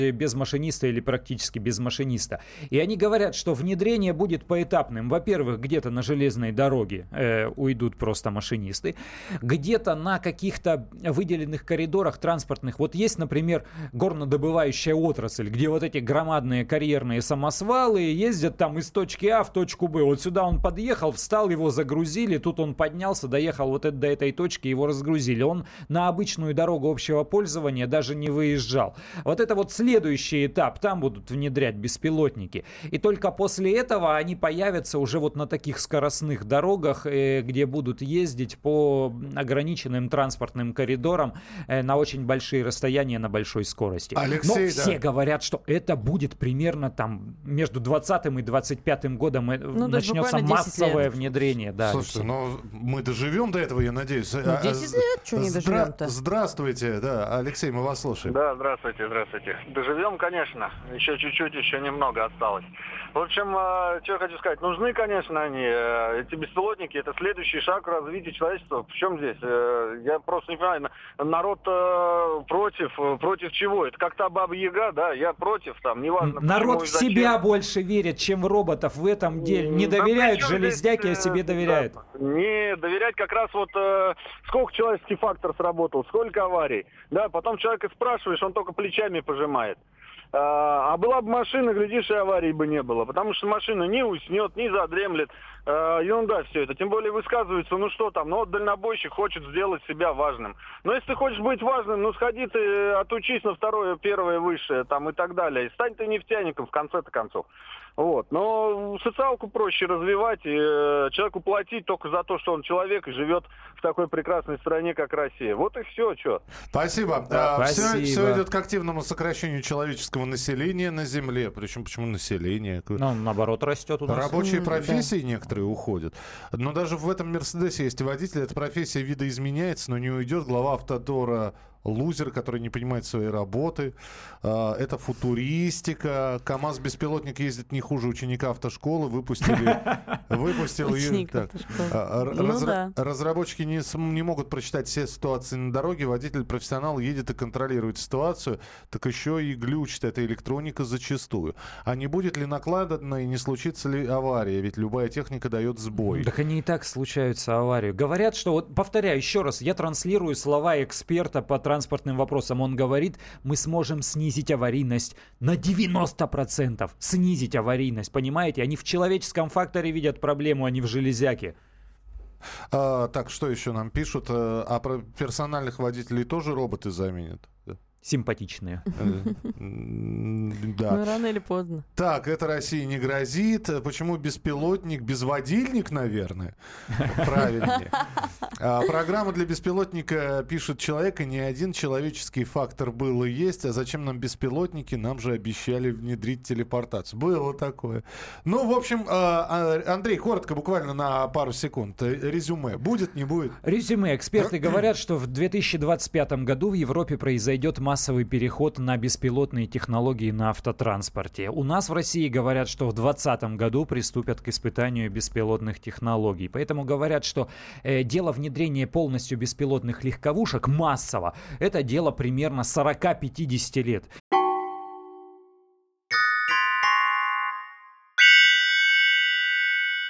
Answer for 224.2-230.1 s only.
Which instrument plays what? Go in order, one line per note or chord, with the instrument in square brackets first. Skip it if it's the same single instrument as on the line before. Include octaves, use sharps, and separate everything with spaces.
[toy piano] D#4 F#4 G5 A5 C#6
[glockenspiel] D#6 F#6 A6 A#6 C#7
C6 G#6 A6 B6 D7 F7
G#5 C6 C#6 A#6 C7 F7
[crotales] F#6 G6 B6 C#7 F7 F#7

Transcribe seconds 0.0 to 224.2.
без машиниста или практически без машиниста. И они говорят, что внедрение будет поэтапным. Во-первых, где-то на железной дороге э, уйдут просто машинисты, где-то на каких-то выделенных коридорах транспортных. Вот есть, например, горнодобывающая отрасль, где вот эти громадные громадные карьерные самосвалы, ездят там из точки А в точку Б. Вот сюда он подъехал, встал, его загрузили, тут он поднялся, доехал вот это, до этой точки, его разгрузили. Он на обычную дорогу общего пользования даже не выезжал. Вот это вот следующий этап, там будут внедрять беспилотники. И только после этого они появятся уже вот на таких скоростных дорогах, э, где будут ездить по ограниченным транспортным коридорам э, на очень большие расстояния, на большой скорости. Алексей, Но все говорят, что это будет будет примерно там между 20 и 25 годом э, ну, начнется массовое лет. внедрение. Да, Слушайте, ну мы доживем до этого, я надеюсь. Ну, 10 лет, что не доживем-то? Здравствуйте, да, Алексей, мы вас слушаем. Да, здравствуйте, здравствуйте. Доживем, конечно, еще чуть-чуть, еще немного осталось. В общем, э, что я хочу сказать, нужны, конечно, они, э, эти беспилотники, это следующий шаг развития человечества. В чем здесь? Я просто не понимаю, народ против, против чего? Это как то Баба Яга, да, я против, там, неважно. Народ в себя больше верит, чем в роботов в этом деле. Не доверяют да, железяки, здесь, а себе доверяют. Да, не доверять как раз вот э, сколько человеческий фактор сработал, сколько аварий. Да, потом человека спрашиваешь, он только плечами пожимает. А, а была бы машина, глядишь, и аварий бы не было. Потому что машина не уснет, не задремлет. А, ерунда все это. Тем более высказывается, ну что там, ну вот дальнобойщик хочет сделать себя важным. Но если ты хочешь быть важным, ну сходи ты, отучись на второе, первое, высшее там и так далее. И стань ты нефтяником в конце-то концов. Вот. Но социалку проще развивать, и э, человеку платить только за то, что он человек и живет в такой прекрасной стране, как Россия. Вот и все, что. Спасибо. Да, а, Все, все идет к активному сокращению человеческого населения на Земле. Причем почему население? Ну, наоборот, растет у нас. Рабочие профессии да. некоторые уходят. Но даже в этом Мерседесе есть водитель. Эта профессия видоизменяется, но не уйдет. Глава автодора лузер, который не понимает своей работы. А, это футуристика. КАМАЗ-беспилотник ездит не хуже ученика автошколы. Выпустили... Выпустил ее... А, ну разработчики не, не могут прочитать все ситуации на дороге. Водитель-профессионал едет и контролирует ситуацию. Так еще и глючит эта электроника зачастую. А не будет ли накладно и не случится ли авария? Ведь любая техника дает сбой. Так они и так случаются аварии. Говорят, что... Вот, повторяю еще раз, я транслирую слова эксперта по транспортным вопросам. Он говорит, мы сможем снизить аварийность на 90%. Снизить аварийность, понимаете? Они в человеческом факторе видят проблему, а не в железяке. А, так, что еще нам пишут? Э, а про персональных водителей тоже роботы заменят? Симпатичные. Да. Ну, рано или поздно. Так, это России не грозит. Почему беспилотник? Безводильник, наверное. Правильнее. А, программа для беспилотника пишет человек, и не один человеческий фактор был и есть. А зачем нам беспилотники? Нам же обещали внедрить телепортацию. Было такое. Ну, в общем, а, а, Андрей, коротко, буквально на пару секунд. Резюме. Будет, не будет? Резюме. Эксперты говорят, что в 2025 году в Европе произойдет массовый переход на беспилотные технологии на автотранспорте. У нас в России говорят, что в 2020 году приступят к испытанию беспилотных технологий. Поэтому говорят, что э, дело внедрения полностью беспилотных легковушек массово, это дело примерно 40-50 лет.